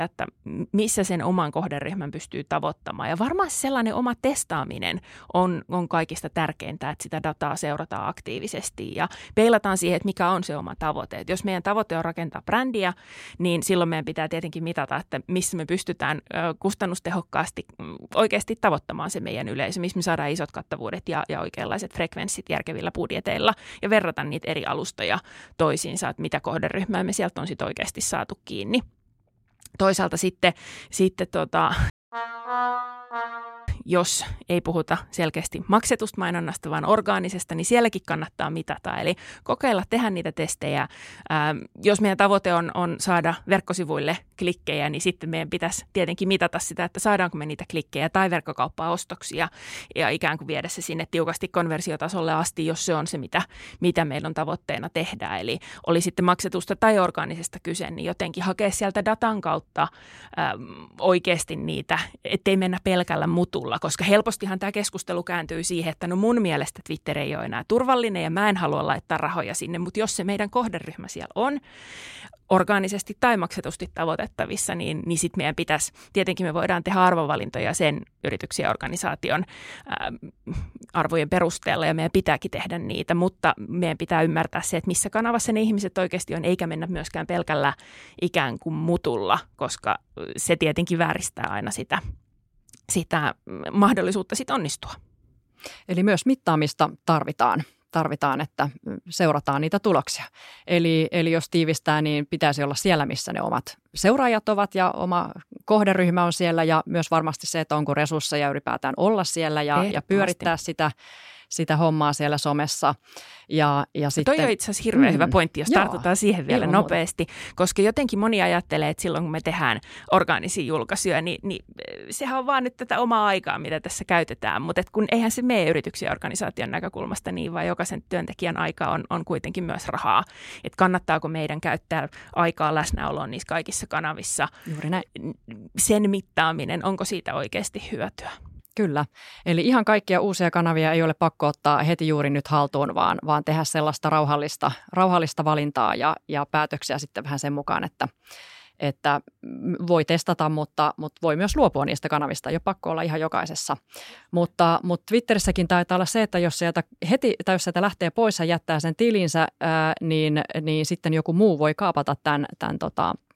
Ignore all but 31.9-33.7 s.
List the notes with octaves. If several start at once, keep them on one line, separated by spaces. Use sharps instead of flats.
A#3
B3
A#3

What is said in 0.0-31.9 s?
että missä sen oman kohderyhmän pystyy tavoittamaan. Ja varmaan sellainen oma testaaminen on, on kaikista tärkeintä, että sitä dataa seurataan aktiivisesti ja peilataan siihen, että mikä on se oma tavoite. Et jos meidän tavoite on rakentaa brändiä, niin silloin meidän pitää tietenkin mitata, että missä me pystytään kustannustehokkaasti oikeasti tavoittamaan se meidän yleisö, missä me saadaan isot kattavuudet ja, ja oikeanlaiset frekvenssit järkevillä budjeteilla ja verrata niitä eri alustoja toisiinsa, että mitä kohderyhmää me sieltä on sitten oikeasti oikeasti saatu kiinni. Toisaalta sitten, sitten tota,